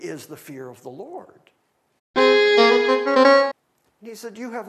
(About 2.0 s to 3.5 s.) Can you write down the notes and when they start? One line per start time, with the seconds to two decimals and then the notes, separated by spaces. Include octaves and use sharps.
2.17 C4 G#4
2.57 A#3
2.71 B3
2.88 C4
3.06 C#4
3.16 C4
3.25 C#4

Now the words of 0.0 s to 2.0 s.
is the fear of the Lord.